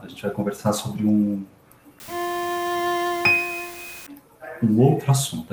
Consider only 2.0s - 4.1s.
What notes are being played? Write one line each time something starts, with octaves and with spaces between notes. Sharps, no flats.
F4
D#7